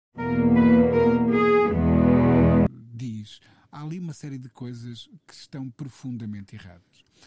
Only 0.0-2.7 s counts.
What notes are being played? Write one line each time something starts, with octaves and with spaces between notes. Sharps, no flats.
E2 B2 A#3 A#4
B4
A#4
G#4
E2 B2 G#3 B3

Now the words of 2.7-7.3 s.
diz, há ali uma série de coisas que estão profundamente erradas.